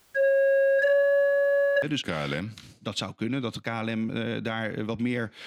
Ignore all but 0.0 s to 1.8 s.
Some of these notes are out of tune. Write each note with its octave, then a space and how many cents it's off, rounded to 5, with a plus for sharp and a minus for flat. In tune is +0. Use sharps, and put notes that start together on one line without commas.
C#5 -25
C#5 +25